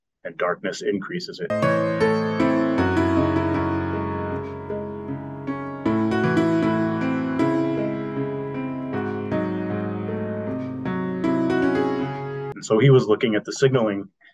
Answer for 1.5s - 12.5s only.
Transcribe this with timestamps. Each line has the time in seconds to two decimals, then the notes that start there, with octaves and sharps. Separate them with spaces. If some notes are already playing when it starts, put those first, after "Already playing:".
Already playing: A2 C5 D#5
1.62 E3 C#5
2.00 A2 A4
2.40 C4 E4
2.78 F#2 F#4
2.97 E4
3.16 C#3 D#4
3.36 E4
3.54 F#2 E4
3.93 G#3
4.31 C#3
4.70 G#3
5.08 C#3
5.47 C#4
5.86 A2 E4
6.11 F#4
6.24 E3
6.37 E4
6.62 A2 E4
7.01 C4
7.39 C#3 E4
7.77 G#3
8.16 C#3
8.54 C4
8.93 G#2 F#4
9.31 F#3 D#4
9.70 G#2
10.08 A3
10.47 C3
10.85 F#3
11.24 C3 E4
11.50 F#4
11.62 C#4
11.75 G#4
12.00 C#3